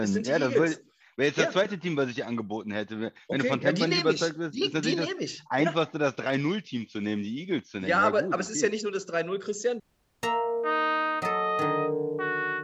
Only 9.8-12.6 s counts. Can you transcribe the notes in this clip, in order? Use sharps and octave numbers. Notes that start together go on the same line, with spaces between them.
A#3 E5 A#5
D#4
F#3 A4 D#5
D3 D#3
F#4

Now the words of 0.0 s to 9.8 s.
Es sind die ja, Eagles. Wäre jetzt ja. das zweite Team, was ich angeboten hätte. Wenn okay. du von Tampa ja, überzeugt bist, die, ist natürlich das einfachste, das 3-0-Team zu nehmen, die Eagles zu nehmen. Ja, aber, gut, aber es ist ja nicht nur das 3-0, Christian.